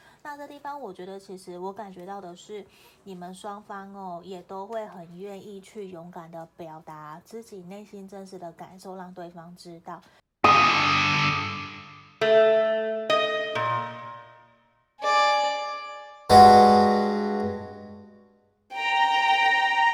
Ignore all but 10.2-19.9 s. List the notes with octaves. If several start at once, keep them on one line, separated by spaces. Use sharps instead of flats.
G2 D3 D#6
A3
D#5
A#2
G#4 D5
G2 G#3 F#4
G5 A#5